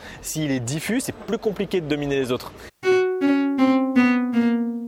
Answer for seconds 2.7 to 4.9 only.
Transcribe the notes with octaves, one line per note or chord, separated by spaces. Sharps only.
F#4
C#4
C4
B3
A#3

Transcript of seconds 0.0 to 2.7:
S'il est diffus, c'est plus compliqué de dominer les autres.